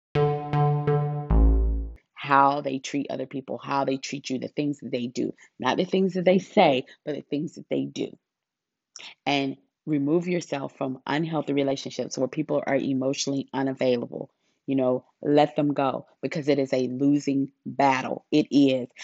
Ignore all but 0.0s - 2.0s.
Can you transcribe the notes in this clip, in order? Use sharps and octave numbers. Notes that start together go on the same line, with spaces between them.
D3
D3
D3
A1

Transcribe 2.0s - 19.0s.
how they treat other people, how they treat you, the things that they do, not the things that they say, but the things that they do. And remove yourself from unhealthy relationships where people are emotionally unavailable. you know, let them go because it is a losing battle. It is.